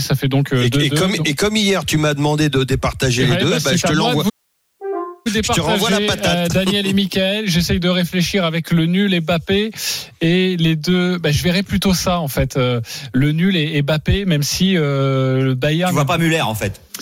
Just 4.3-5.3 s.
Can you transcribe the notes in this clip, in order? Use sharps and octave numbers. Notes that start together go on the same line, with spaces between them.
G4
F4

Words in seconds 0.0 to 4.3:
ça fait donc euh, Et, deux, et deux, comme, donc- et comme hier, tu m'as demandé de départager les deux, bah, bah, je te l'envoie.